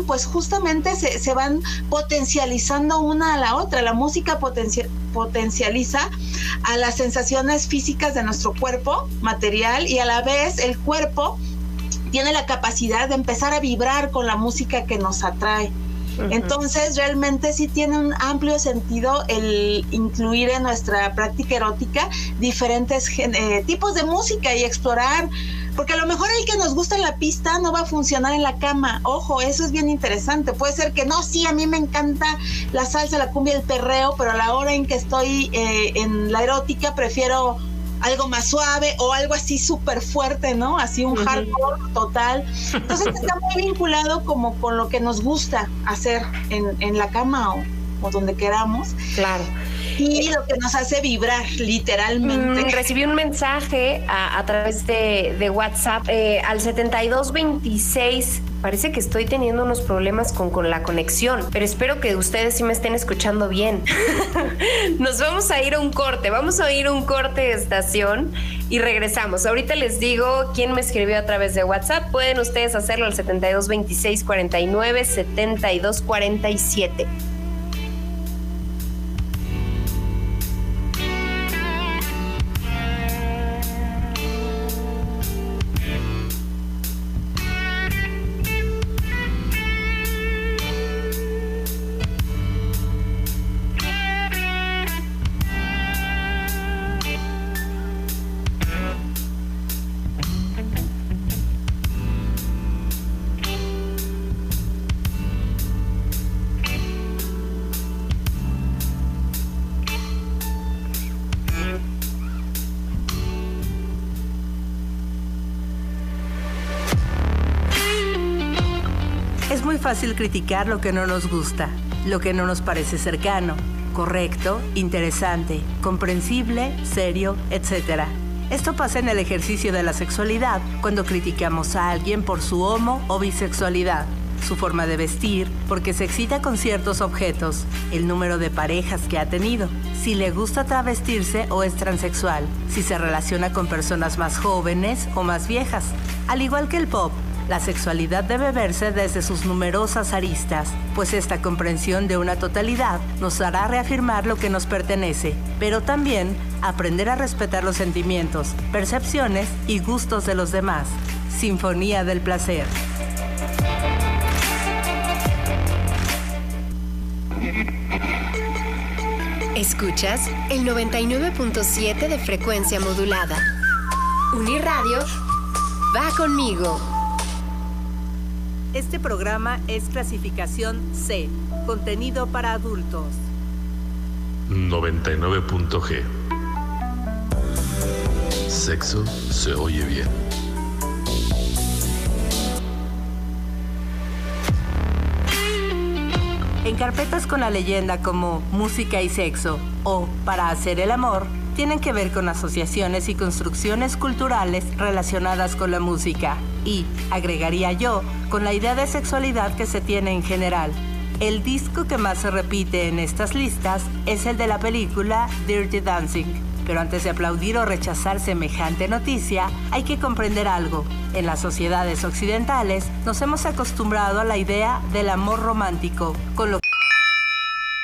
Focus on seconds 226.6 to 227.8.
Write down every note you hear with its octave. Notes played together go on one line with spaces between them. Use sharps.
D#7
E6
D7
A6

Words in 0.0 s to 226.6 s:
Pues justamente se, se van potencializando una a la otra. La música potencia- potencializa a las sensaciones físicas de nuestro cuerpo material y a la vez el cuerpo tiene la capacidad de empezar a vibrar con la música que nos atrae. Entonces, realmente sí tiene un amplio sentido el incluir en nuestra práctica erótica diferentes eh, tipos de música y explorar, porque a lo mejor el que nos gusta en la pista no va a funcionar en la cama. Ojo, eso es bien interesante. Puede ser que no, sí, a mí me encanta la salsa, la cumbia, el perreo, pero a la hora en que estoy eh, en la erótica prefiero algo más suave o algo así súper fuerte, ¿no? Así un hardcore total. Entonces está muy vinculado como con lo que nos gusta hacer en, en la cama o, o donde queramos Claro. y lo que nos hace vibrar literalmente. Mm, recibí un mensaje a, a través de, de WhatsApp eh, al 7226. Parece que estoy teniendo unos problemas con, con la conexión, pero espero que ustedes sí me estén escuchando bien. Nos vamos a ir a un corte, vamos a ir a un corte de estación y regresamos. Ahorita les digo quién me escribió a través de WhatsApp. Pueden ustedes hacerlo al 7226 49 7247. Fácil criticar lo que no nos gusta, lo que no nos parece cercano, correcto, interesante, comprensible, serio, etc. Esto pasa en el ejercicio de la sexualidad, cuando criticamos a alguien por su homo o bisexualidad, su forma de vestir, porque se excita con ciertos objetos, el número de parejas que ha tenido, si le gusta travestirse o es transexual, si se relaciona con personas más jóvenes o más viejas. Al igual que el pop, la sexualidad debe verse desde sus numerosas aristas, pues esta comprensión de una totalidad nos hará reafirmar lo que nos pertenece, pero también aprender a respetar los sentimientos, percepciones y gustos de los demás. Sinfonía del placer. Escuchas el 99.7 de frecuencia modulada. Uniradio va conmigo. Este programa es clasificación C, contenido para adultos. 99.g. Sexo se oye bien. En carpetas con la leyenda como música y sexo o para hacer el amor, tienen que ver con asociaciones y construcciones culturales relacionadas con la música y, agregaría yo, con la idea de sexualidad que se tiene en general. El disco que más se repite en estas listas es el de la película Dirty Dancing. Pero antes de aplaudir o rechazar semejante noticia, hay que comprender algo. En las sociedades occidentales nos hemos acostumbrado a la idea del amor romántico, con lo